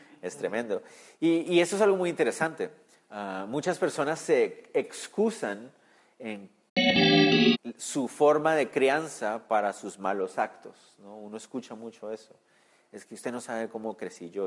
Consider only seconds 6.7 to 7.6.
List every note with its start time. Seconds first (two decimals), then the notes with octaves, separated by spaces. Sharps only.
6.77 F#3 A3 B3 C#5 F#5
6.96 E3 A3 D4 G4 F5 G5
7.32 A#3 B3 F#4 G#4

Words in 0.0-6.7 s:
es tremendo. Y, eso es algo muy interesante. Ah, muchas personas se excusan en